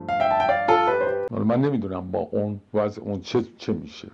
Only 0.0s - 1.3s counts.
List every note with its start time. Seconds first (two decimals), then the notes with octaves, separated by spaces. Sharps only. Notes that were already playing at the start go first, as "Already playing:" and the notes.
Already playing: G2 F3 A3
0.09 F5
0.20 E5 G5
0.31 A5
0.40 G5
0.49 D5 F5
0.68 F4 A4
0.87 G4 B4
1.01 C5
1.07 G4 B4